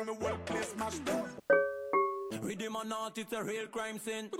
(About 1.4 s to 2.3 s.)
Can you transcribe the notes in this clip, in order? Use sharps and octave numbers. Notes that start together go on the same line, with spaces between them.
G#4 C#5
G4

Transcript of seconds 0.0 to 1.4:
me well place smash down.